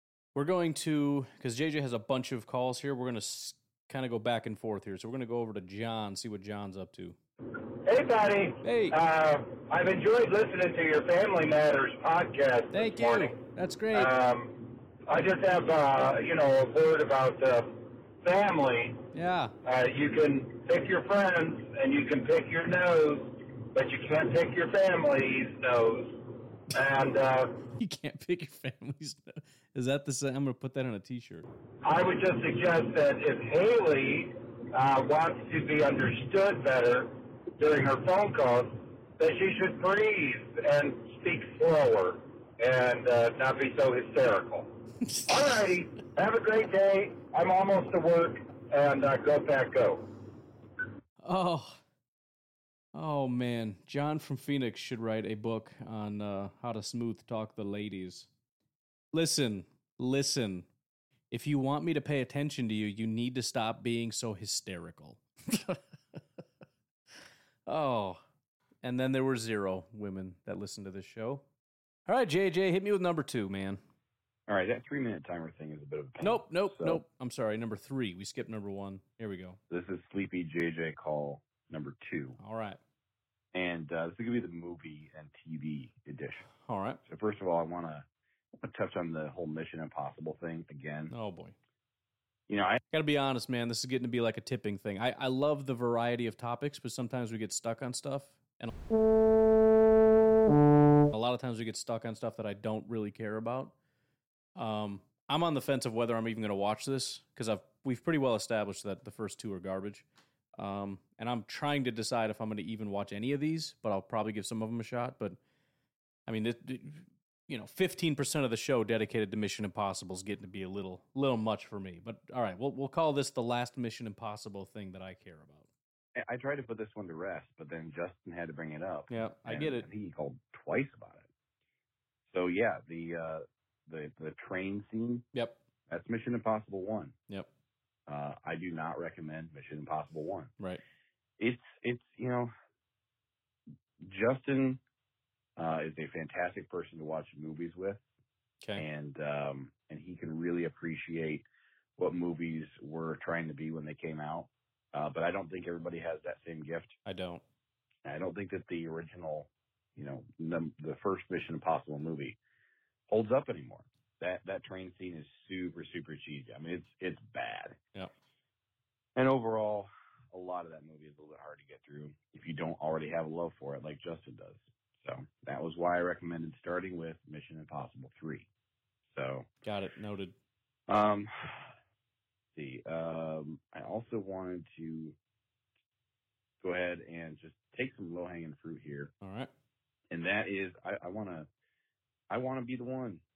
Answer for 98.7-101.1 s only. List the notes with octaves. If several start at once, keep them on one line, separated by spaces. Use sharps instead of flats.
A3
D3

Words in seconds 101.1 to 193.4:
a lot of times we get stuck on stuff that I don't really care about. Um, I'm on the fence of whether I'm even going to watch this because I've we've pretty well established that the first two are garbage, um, and I'm trying to decide if I'm going to even watch any of these. But I'll probably give some of them a shot. But I mean, it, it- you know, fifteen percent of the show dedicated to Mission Impossible is getting to be a little little much for me. But all right, we'll we'll call this the last Mission Impossible thing that I care about. I- tried to put this one to rest, but then Justin had to bring it up. Yeah, I get it. I think he called twice about it. So yeah, the uh the the train scene. Yep. That's Mission Impossible One. Yep. Uh, I do not recommend Mission Impossible One. Right. It's it's you know, Justin uh, is a fantastic person to watch movies with, Okay. and um, and he can really appreciate what movies were trying to be when they came out. Uh, but I don't think everybody has that same gift. I don't. I don't think that the original, you know, the, the first Mission Impossible movie holds up anymore. That that train scene is super super cheesy. I mean, it's it's bad. Yeah. And overall, a lot of that movie is a little bit hard to get through if you don't already have a love for it, like Justin does. So that was why I recommended starting with Mission Impossible Three. So Got it. Noted. um, let's see. Um, I also wanted to go ahead and just take some low hanging fruit here, All right. and that is I, I want to, I want to be the one.